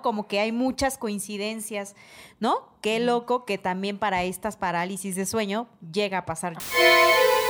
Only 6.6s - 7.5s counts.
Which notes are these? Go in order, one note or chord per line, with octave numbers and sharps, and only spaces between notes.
F4 B4 E5 C6 A6 C#7
A4 B4 C5